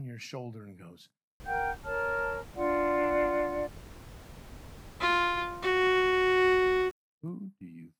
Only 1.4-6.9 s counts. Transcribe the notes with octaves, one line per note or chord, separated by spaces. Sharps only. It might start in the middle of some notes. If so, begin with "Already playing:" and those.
A#4 F#5 G5 G6
A#4 C#5 A5 F6
D4 F4 D5 F#5
F4
F#4